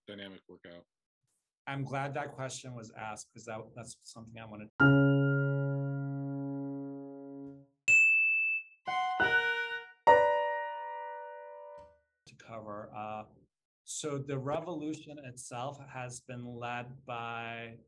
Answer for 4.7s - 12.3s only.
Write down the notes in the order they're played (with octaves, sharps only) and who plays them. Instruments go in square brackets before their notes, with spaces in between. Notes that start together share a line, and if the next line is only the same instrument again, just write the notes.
[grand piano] C#3 C#4 F6
[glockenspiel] E7
[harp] F#5 [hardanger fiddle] C6
[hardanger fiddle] A#4 [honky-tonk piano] F#6
[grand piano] B4 D5 A#5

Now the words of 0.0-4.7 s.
dynamic work out? I'm glad that question was asked because that, that's something I wanted